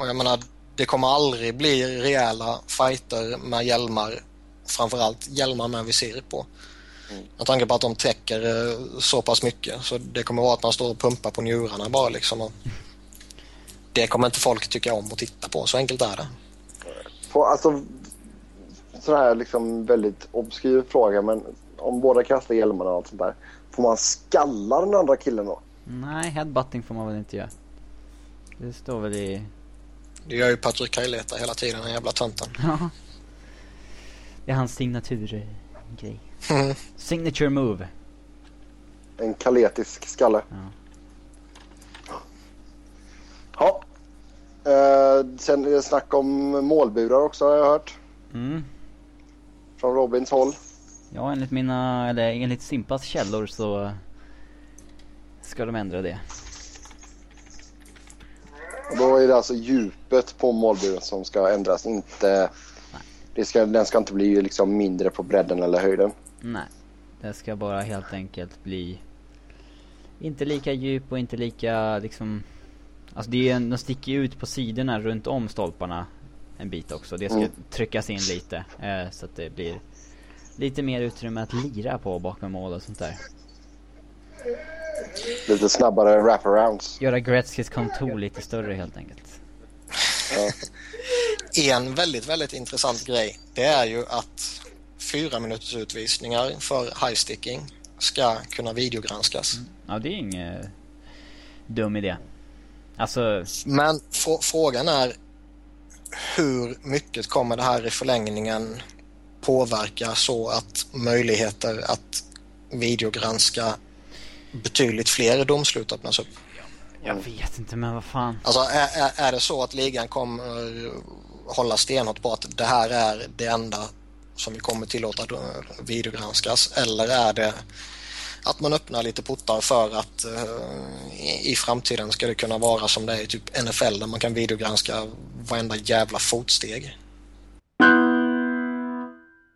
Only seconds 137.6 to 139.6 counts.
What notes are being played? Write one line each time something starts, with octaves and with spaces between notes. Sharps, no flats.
B3 E4 C6 F#6 G6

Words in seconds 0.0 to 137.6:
Och jag menar, det kommer aldrig bli rejäla fighter med hjälmar. Framförallt hjälmar med visir på. Mm. Med tanke på att de täcker eh, så pass mycket. Så det kommer vara att man står och pumpar på njurarna bara liksom. Och det kommer inte folk tycka om att titta på. Så enkelt är det. På, alltså, sån här liksom väldigt obskyr fråga men om båda kastar hjälmarna och allt sånt där. Får man skalla den andra killen då? nej headbutting får man väl inte göra. Det står väl i... Det gör ju Patrick Kajleta hela tiden, den jävla tönten. Ja. Det är hans signaturgrej. Signature move. En kaletisk skalle. Ja. Ja. Eh, sen är det snack om målburar också har jag hört. Mm. Från Robins håll. Ja, enligt mina, eller enligt Simpas källor så ska de ändra det. Då är det alltså djupet på målburen som ska ändras. Inte, det ska, den ska inte bli liksom mindre på bredden eller höjden. Nej, det ska bara helt enkelt bli inte lika djup och inte lika liksom Alltså det är, de sticker ju ut på sidorna runt om stolparna en bit också. Det ska Mm. tryckas in lite eh, så att det blir lite mer utrymme att lira på bakom mål och sånt där. Lite snabbare wraparounds. Göra Gretzkys kontor lite större helt enkelt. Ja. En väldigt, väldigt intressant grej det är ju att fyra minuters utvisningar för high-sticking ska kunna videogranskas. Ja, det är ingen dum idé. Alltså, Men frå- frågan är hur mycket kommer det här i förlängningen påverka så att möjligheter att videogranska betydligt fler domslut öppnas upp? jag vet inte men vad fan. Alltså är, är, det så att ligan kommer hålla stenhårt på att det här är det enda som vi kommer tillåta då- videogranskas eller är det att man öppnar lite portar för att eh, i, i framtiden ska det kunna vara som det är i typ NFL där man kan videogranska varenda jävla fotsteg.